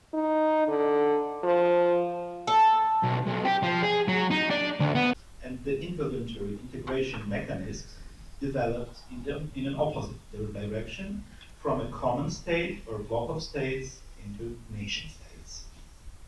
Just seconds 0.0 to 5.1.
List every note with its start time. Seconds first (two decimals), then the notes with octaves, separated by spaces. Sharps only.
0.14 D#4
0.68 D3
1.44 F3
2.47 A4
3.04 B1
3.27 B1
3.45 G4
3.63 F3
3.83 G#4
4.08 F#3
4.31 D#4
4.50 D4
4.80 D2
4.95 B3